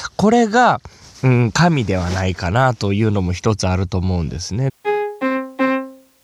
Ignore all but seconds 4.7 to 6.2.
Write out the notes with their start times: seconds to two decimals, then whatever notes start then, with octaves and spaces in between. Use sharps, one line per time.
4.85 G#4
5.22 C4
5.59 C4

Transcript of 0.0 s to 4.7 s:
これが、うん、神ではないかなというのも一つあると思うんですね。